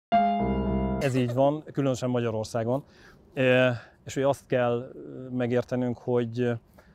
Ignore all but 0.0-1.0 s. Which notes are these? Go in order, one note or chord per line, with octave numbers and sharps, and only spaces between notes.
G#3 F5
C2
C2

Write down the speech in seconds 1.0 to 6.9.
Ez így van, különösen Magyarországon. És hogy azt kell megértenünk, hogy